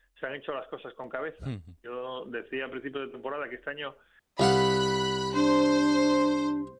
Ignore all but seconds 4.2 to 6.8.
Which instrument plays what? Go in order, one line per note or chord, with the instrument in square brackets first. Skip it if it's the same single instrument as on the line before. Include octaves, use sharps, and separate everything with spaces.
[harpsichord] C2 F5 F#5 [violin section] B5 F#6
[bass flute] D4 [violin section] C5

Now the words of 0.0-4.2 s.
se han hecho las cosas con cabeza. Yo decía al principio de temporada que este año